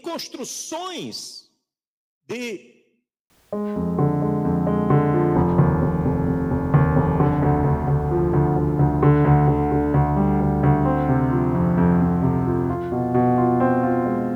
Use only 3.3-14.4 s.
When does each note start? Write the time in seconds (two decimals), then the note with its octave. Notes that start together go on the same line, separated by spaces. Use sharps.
3.52 G#3
3.76 F2
3.99 D3
4.22 G#3
4.45 F2
4.67 G#3
4.90 D3
5.13 F3
5.36 F1
5.58 D#2
5.82 F1
6.05 F1
6.27 F1
6.51 F1
6.74 D#2
6.96 F1
7.20 D3
7.42 D2
7.65 D2
7.88 D2
8.11 F3
8.33 D2
8.56 D2
8.79 D2
9.03 D3
9.25 D2
9.48 D3
9.72 D3
9.94 D2
10.16 G3
10.40 D2
10.63 D2
10.85 C4
11.09 C3
11.31 F3
11.54 F2
11.77 F2
12.01 F2
12.23 C3
12.46 F3
12.69 F4
12.92 B2
13.14 B2
13.37 F4
13.60 C4
13.83 F4
14.06 G#3